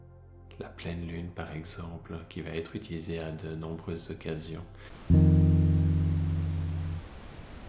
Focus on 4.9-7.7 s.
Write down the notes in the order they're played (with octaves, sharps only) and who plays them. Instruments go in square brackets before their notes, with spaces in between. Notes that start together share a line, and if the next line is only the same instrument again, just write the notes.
[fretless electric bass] F2 D#3